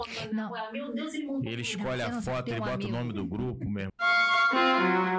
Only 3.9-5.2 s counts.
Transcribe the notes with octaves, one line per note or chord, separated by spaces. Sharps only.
F5 C#6
C4 F4
F#3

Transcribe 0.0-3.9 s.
Não. com ela. Meu Deus, ele montou Ele tudo. escolhe a foto, ele um bota o amigo- nome do grupo, meu irmão.